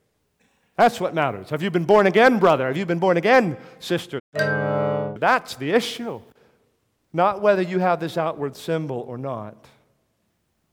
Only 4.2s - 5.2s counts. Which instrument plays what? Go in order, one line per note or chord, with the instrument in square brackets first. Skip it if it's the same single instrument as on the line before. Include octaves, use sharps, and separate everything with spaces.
[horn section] G#2 D3 [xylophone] D#5 G6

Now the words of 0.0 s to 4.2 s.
That's what matters. Have you been born again, brother? Have you been born again, sister?